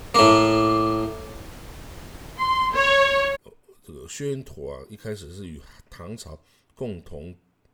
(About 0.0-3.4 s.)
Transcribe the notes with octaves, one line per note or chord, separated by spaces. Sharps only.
A2 A#3
C6
C#5